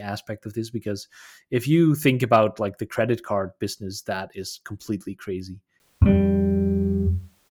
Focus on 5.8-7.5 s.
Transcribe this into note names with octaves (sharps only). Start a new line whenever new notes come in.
F2 G3